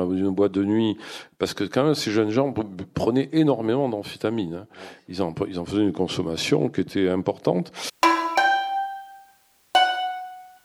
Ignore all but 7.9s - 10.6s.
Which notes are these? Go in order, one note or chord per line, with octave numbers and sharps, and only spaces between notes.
E4
G5
F#5